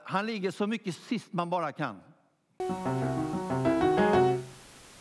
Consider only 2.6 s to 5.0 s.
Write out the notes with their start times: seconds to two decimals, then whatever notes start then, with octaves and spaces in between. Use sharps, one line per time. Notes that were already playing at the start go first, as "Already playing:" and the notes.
Already playing: F#4
2.69 F#3
2.85 C3
3.02 C2
3.17 D#3
3.33 F#3
3.50 C3
3.65 C2 E4
3.81 D#3 F#4
3.97 F#3 G#3 G#4
4.13 C3 F#4